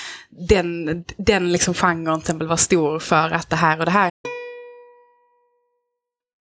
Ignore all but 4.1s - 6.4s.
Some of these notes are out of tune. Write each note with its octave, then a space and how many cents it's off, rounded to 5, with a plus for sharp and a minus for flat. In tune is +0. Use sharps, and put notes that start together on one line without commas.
B4 -35